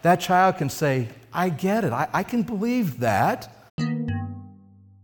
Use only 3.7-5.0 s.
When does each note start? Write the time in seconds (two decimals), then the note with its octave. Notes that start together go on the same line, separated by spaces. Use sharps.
3.78 D#3 A#3 B3
4.08 G2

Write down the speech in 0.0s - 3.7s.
That child can say, I get it. I, I can believe that.